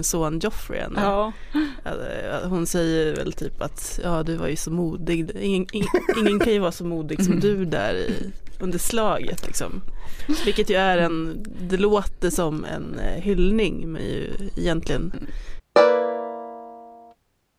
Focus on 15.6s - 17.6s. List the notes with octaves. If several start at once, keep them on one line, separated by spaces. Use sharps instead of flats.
A#3 C#4 E4 B4 D5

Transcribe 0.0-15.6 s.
son Joffrey. ändå. Ja. Eh, Hon säger väl typ att ja du var ju så modig. Ingen, ing- ingen kan ju vara så modig som du där i, under slaget liksom. Vilket ju är en, det låter som en eh, hyllning men ju egentligen